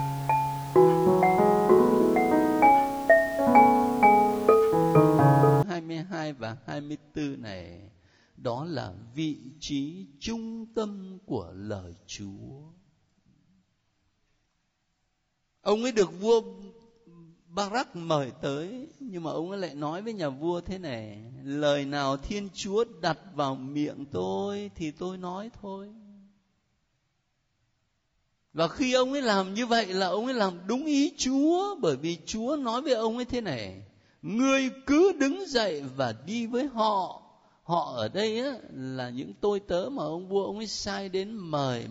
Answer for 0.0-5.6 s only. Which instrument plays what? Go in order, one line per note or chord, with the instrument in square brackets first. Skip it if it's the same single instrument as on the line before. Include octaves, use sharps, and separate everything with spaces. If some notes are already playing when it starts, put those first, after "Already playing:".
Already playing: [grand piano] C#3 [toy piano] A5
[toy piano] A5
[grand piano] E3 [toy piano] F#4
[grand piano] F#3
[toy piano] F#5
[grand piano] G#3
[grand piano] A3 [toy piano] F#4
[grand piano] B3
A3
E4
[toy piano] F#5
[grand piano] D#4
[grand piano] C#4 [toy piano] G#5
[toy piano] E5
[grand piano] C#4
B3
[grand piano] A3 [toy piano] G#5
[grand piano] G#3 [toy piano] G#5
[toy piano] A4
[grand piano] E3
[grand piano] D#3 [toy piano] A4
[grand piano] C#3
[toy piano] A4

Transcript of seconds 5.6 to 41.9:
22 và 24 này, đó là vị trí trung tâm của lời Chúa. Ông ấy được vua Barak mời tới nhưng mà ông ấy lại nói với nhà vua thế này lời nào thiên chúa đặt vào miệng tôi thì tôi nói thôi. Và khi ông ấy làm như vậy là ông ấy làm đúng ý chúa bởi vì chúa nói với ông ấy thế này ngươi cứ đứng dậy và đi với họ. Họ ở đây á, là những tôi tớ mà ông vua ông ấy sai đến mời